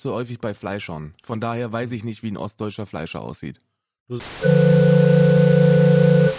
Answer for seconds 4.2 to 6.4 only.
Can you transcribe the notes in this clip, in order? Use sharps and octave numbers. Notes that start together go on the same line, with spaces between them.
D3 F3 B4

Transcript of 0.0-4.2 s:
so häufig bei Fleischern. Von daher weiß ich nicht, wie ein ostdeutscher Fleischer aussieht. Du